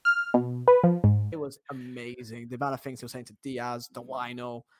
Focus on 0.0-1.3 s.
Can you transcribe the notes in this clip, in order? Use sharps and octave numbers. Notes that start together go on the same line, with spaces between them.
F6
B2
B4
F3
G#2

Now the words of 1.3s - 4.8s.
it was amazing. The amount of things they were saying to Diaz, the Wino,